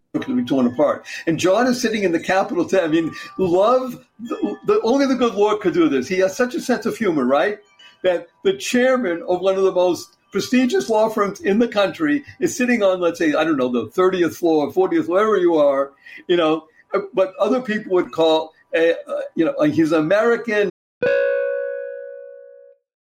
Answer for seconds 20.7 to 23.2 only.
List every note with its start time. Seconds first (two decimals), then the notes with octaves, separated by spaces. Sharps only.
21.03 B4 C#5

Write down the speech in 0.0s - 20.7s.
to be torn apart. And Jon is sitting in the Capitol. I mean, love, the, the, only the good Lord could do this. He has such a sense of humor, right? That the chairman of one of the most prestigious law firms in the country is sitting on, let's say, I don't know, the 30th floor, 40th, wherever you are, you know, but other people would call a, uh, you know, he's American.